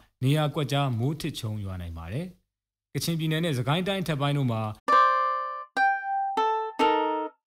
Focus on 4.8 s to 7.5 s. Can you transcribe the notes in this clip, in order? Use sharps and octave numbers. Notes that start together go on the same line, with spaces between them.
C5 D5
G5
A4
D#4 A4 A#4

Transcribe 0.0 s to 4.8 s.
နေရာကွက်ကြားမိုးထစ်ချုံရွာနိုင်ပါတယ်။ကချင်ပြည်နယ်နဲ့စကိုင်းတိုင်းထပ်ပိုင်းတို့မှာ